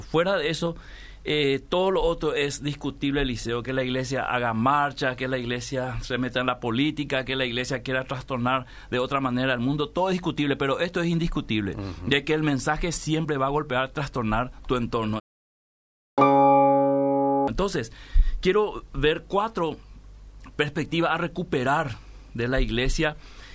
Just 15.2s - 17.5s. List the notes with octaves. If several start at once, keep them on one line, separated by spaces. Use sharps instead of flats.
C#3 D6